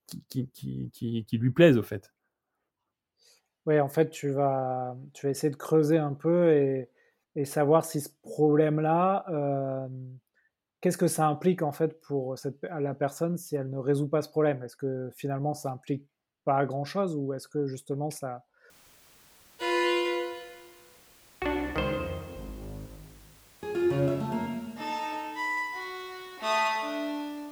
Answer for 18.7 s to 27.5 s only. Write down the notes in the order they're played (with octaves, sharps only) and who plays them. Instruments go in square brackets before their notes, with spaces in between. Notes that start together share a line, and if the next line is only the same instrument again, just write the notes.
[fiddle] F4 B4
[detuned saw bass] C2 [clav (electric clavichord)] D4 F#4
[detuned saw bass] C#2 [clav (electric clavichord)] D#3 C5
[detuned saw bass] F2
G#1
[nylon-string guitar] G#4
F4
C#3
E5
A3
A#3
[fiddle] D#4 A4
B5
F#4
A3 D#6
D4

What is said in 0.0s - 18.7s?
qui, qui, qui, qui, lui plaisent au fait. Oui, en fait, tu vas, tu vas essayer de creuser un peu et, et savoir si ce problème-là, qu'est-ce que ça implique en fait pour cette, la personne si elle ne résout pas ce problème? Est-ce que finalement ça implique pas grand-chose ou est-ce que justement ça,